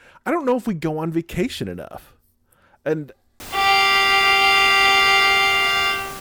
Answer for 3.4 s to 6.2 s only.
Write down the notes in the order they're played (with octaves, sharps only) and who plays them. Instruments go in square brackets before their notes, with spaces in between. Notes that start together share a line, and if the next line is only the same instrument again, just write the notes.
[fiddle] G4 F5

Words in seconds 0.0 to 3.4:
I don't know if we go on vacation enough, and